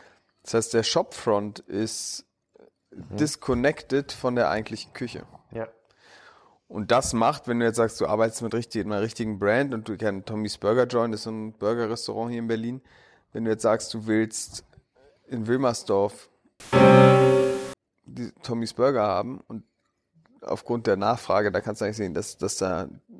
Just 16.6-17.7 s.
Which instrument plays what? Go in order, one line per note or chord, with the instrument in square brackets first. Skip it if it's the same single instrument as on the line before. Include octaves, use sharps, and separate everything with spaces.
[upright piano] C3 G3 C4 C#4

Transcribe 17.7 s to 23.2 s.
die Tommy's Burger haben und aufgrund der Nachfrage, da kannst du eigentlich sehen, dass, dass da